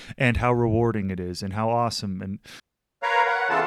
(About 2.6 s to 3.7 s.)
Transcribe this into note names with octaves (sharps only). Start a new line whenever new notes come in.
A#4 B4 C#5 F5 A#5
F#5
C#3 E3 B3 F4 A4 A5